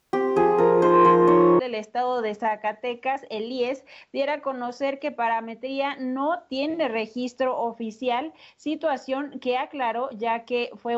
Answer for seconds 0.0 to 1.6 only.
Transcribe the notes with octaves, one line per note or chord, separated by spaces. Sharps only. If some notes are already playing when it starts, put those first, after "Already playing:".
C4 G4
F3 G#4
F3 A#4
D#4 C5
F3 C5
D#4 C#5